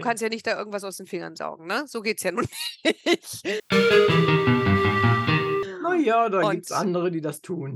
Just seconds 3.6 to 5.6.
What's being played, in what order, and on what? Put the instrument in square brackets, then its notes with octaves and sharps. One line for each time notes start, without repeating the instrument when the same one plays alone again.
[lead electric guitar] G3 [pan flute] A#4
[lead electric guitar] G#3 [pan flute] G#4
[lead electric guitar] E3 [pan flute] G4
[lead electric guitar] D#3
B2
G2
G#2
A#2
D#3